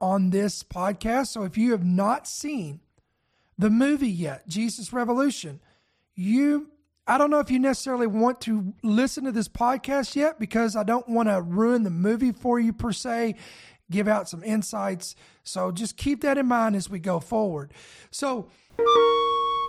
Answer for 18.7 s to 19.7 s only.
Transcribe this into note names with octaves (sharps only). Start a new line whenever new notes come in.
A#4
D6
A#4 C#6